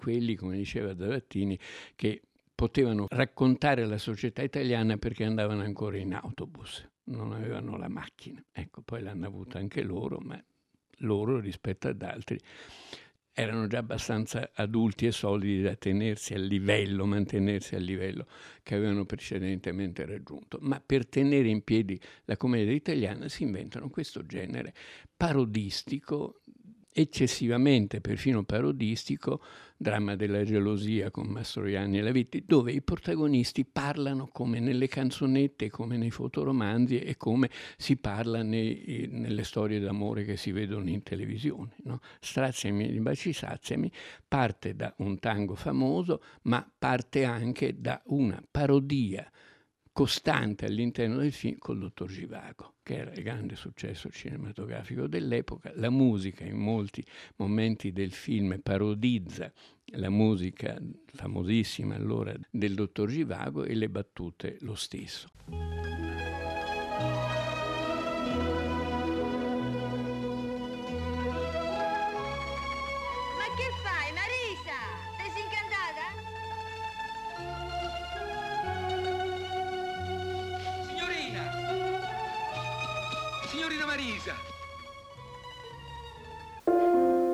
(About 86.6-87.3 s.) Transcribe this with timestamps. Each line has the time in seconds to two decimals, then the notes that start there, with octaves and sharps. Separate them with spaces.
86.67 F4
86.94 C4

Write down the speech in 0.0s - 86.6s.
quelli, come diceva Zavattini, che potevano raccontare la società italiana perché andavano ancora in autobus, non avevano la macchina. Ecco, poi l'hanno avuta anche loro, ma loro rispetto ad altri erano già abbastanza adulti e solidi da tenersi al livello, mantenersi al livello che avevano precedentemente raggiunto. Ma per tenere in piedi la commedia italiana si inventano questo genere parodistico eccessivamente perfino parodistico, Dramma della gelosia con Mastroianni e Lavitti, dove i protagonisti parlano come nelle canzonette, come nei fotoromanzi e come si parla nei, nelle storie d'amore che si vedono in televisione. No? Straziami e baci saziami parte da un tango famoso, ma parte anche da una parodia costante all'interno del film col dottor Givago, che era il grande successo cinematografico dell'epoca. La musica in molti momenti del film parodizza la musica famosissima allora del dottor Givago e le battute lo stesso. Marisa!